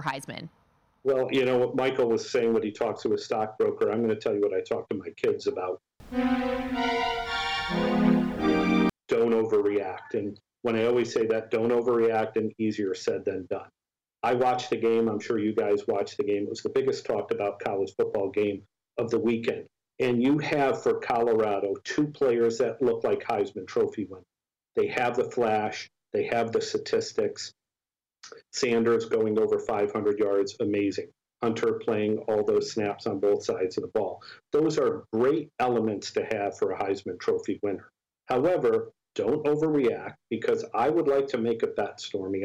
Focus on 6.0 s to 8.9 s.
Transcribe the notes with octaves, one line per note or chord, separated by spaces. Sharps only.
B3 C4
A#4 F5 F#5 A#5 B5
G5 A#5 C#6 F6 A6
F3 G#3 B3
F#2 A#3 D#4 G4 D6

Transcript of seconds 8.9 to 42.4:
don't overreact. And when I always say that, don't overreact, and easier said than done. I watched the game. I'm sure you guys watched the game. It was the biggest talked about college football game of the weekend. And you have for Colorado two players that look like Heisman Trophy winners. They have the flash, they have the statistics. Sanders going over 500 yards, amazing. Hunter playing all those snaps on both sides of the ball. Those are great elements to have for a Heisman Trophy winner. However, don't overreact because I would like to make a bet, Stormy.